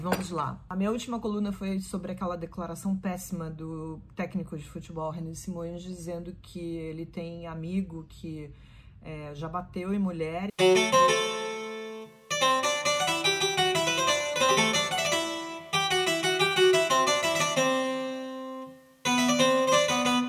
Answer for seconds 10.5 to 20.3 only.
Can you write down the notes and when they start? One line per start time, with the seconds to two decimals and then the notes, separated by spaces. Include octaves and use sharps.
10.59 F#3 F#4
10.75 A3 A4
10.93 C4 C5
11.08 A3 A4
12.31 D5
12.41 C4 C5
12.63 D4 D5
12.85 D4 D5
13.00 F#5
13.07 E4 E5
13.24 G4 G5
13.41 G4 G5
13.58 F#4 F#5
13.75 E4 E5
13.87 B4
13.98 C5
14.07 D4 D5
14.36 B4
14.40 C4 C5
14.49 G4
14.57 A3 A4
14.73 D4 D5
14.91 F#5
14.98 E5
15.05 D5
15.12 E4 E5
15.73 G4 G5
15.91 F#4 F#5
16.07 E4 E5
16.23 F#4 F#5
16.40 G4 G5
16.56 F#4 F#5
16.73 E4 E5
16.90 C4 C5
17.07 D4 D5
17.23 E4 E5
17.35 E5
17.40 D4 D5
17.56 C4 C5
19.05 B3 B4
19.18 E5
19.28 D5
19.39 C4 C5
19.67 C5
19.72 D4 D5
19.88 B3 B4
20.05 B3 B4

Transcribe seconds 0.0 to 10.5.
vamos lá. A minha última coluna foi sobre aquela declaração péssima do técnico de futebol René Simões dizendo que ele tem amigo que é, já bateu em mulher